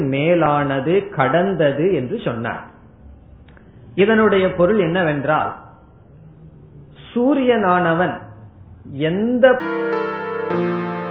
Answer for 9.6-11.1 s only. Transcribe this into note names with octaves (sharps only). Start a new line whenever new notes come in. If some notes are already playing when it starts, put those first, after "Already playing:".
Already playing: G2 E3 A#4
A4
A#2 F3